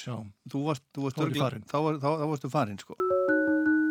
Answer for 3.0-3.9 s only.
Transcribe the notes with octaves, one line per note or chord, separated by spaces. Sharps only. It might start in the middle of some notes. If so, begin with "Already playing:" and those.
Already playing: F#4 E6
C#5
D#4 F#6
D#4
D#4 F#6